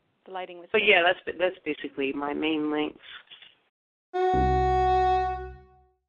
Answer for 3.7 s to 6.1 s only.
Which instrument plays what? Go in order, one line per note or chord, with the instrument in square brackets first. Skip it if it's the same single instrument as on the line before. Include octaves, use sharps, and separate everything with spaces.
[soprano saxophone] F#4
[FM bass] C2